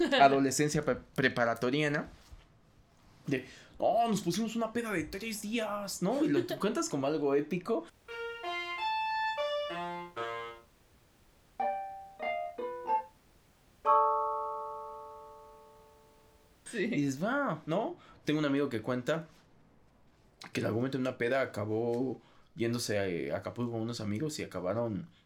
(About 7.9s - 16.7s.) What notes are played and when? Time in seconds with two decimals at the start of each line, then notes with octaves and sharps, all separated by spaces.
8.08 A#4
8.44 F4
8.78 A5
9.36 D5
9.69 F3
10.16 A#2
11.60 D5 G5
12.19 D#5 F5
12.58 F4 B4
12.86 C5 A5 A#5
13.85 A4 D5 A5 C#6 D#6 E6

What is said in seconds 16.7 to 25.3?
Y dices, va, ¿no? Tengo un amigo que cuenta que en algún momento en una peda acabó yéndose a, Acapulco con unos amigos y acabaron